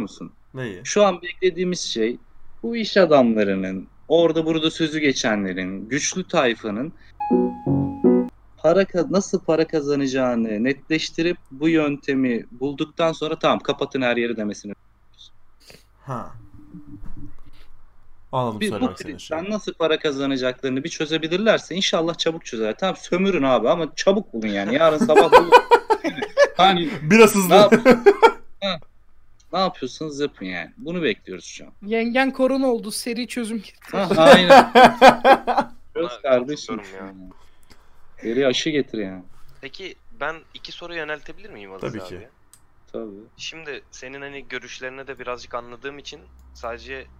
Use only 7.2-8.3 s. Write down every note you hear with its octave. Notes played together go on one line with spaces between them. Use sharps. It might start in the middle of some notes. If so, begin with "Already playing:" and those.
Already playing: G#5
F#3 B3
F#1
F#3 B3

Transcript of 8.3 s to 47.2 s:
para nasıl para kazanacağını netleştirip bu yöntemi bulduktan sonra tamam kapatın her yeri demesini. Ha. Anladım Bir, bu krizden nasıl para kazanacaklarını bir çözebilirlerse inşallah çabuk çözer. Tamam sömürün abi ama çabuk bulun yani. Yarın sabah bulun. hani Biraz hızlı. ne yapıyorsanız yapın yani. Bunu bekliyoruz şu an. Yengen korona oldu. Seri çözüm getir. Ha, aynen. Buna kardeşim. ya. Geri aşı getir yani. Peki ben iki soru yöneltebilir miyim Aziz Tabii abi? ki. Tabii. Şimdi senin hani görüşlerini de birazcık anladığım için sadece